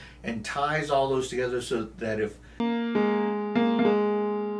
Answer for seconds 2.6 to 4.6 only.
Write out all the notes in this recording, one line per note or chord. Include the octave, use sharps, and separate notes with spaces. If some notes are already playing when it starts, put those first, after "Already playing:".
Already playing: A#3
G#3
A#3
A#3
G#3